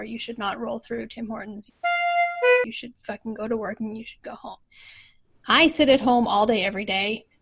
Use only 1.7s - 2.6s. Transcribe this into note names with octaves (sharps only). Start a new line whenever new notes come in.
F5
B4